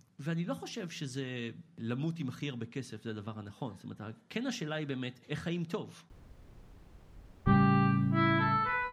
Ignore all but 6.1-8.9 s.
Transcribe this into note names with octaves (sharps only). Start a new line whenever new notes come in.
A2 C#3 G3 G4
E4
A4
B4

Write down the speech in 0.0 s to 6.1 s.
ואני לא חושב שזה למות עם הכי הרבה כסף, זה הדבר הנכון. זאת אומרת, כן השאלה היא באמת, איך חיים טוב?